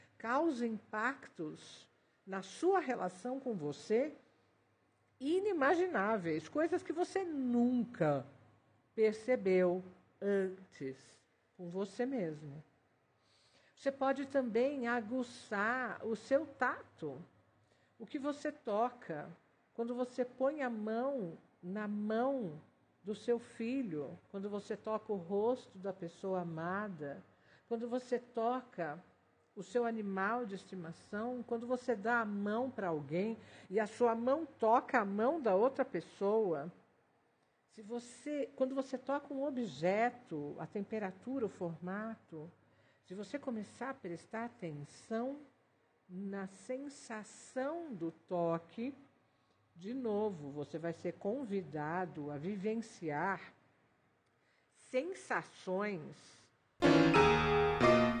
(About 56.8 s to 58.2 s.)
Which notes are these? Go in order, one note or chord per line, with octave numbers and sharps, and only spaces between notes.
D#3 E3 C#4 D4 F4
D#2 G#4 A#5 E6 D#7
B2 A#3 F4 D#5 D6 C7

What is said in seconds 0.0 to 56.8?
causa impactos na sua relação com você inimagináveis, coisas que você nunca percebeu antes com você mesmo. Você pode também aguçar o seu tato, o que você toca, quando você põe a mão na mão do seu filho, quando você toca o rosto da pessoa amada, quando você toca o seu animal de estimação, quando você dá a mão para alguém e a sua mão toca a mão da outra pessoa, se você, quando você toca um objeto, a temperatura, o formato, se você começar a prestar atenção na sensação do toque, de novo, você vai ser convidado a vivenciar sensações